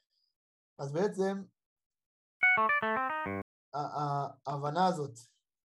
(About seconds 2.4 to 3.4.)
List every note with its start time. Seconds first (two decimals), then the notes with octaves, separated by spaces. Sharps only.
2.43 F#5
2.57 A3
2.69 D5
2.82 A3
2.97 C4
3.10 D#4
3.26 G2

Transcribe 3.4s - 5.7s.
ההבנה הזאת,